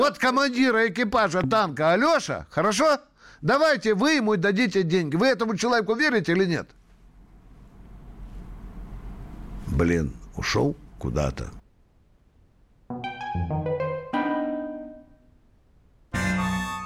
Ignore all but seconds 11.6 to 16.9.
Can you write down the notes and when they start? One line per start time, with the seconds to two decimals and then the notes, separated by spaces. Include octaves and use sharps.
12.90 B2
13.04 G5
13.21 G#5
13.35 F2
13.50 D#3
13.66 B4
13.80 C5
14.13 B3 D4 D#4 G5 B5
16.14 B1 F#2 D4 F4 C5
16.38 A5 C#6 D#6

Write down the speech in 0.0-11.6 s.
вот командира экипажа танка Алеша, хорошо? Давайте вы ему дадите деньги. Вы этому человеку верите или нет? Блин, ушел куда-то.